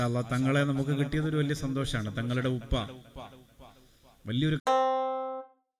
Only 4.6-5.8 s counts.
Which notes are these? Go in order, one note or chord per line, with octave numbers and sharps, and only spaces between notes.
C4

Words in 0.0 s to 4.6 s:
അള്ളാഹ് തങ്ങളെ നമുക്ക് കിട്ടിയത് ഒരു വലിയ സന്തോഷമാണ്. തങ്ങളുടെ ഉപ്പ വലിയൊരു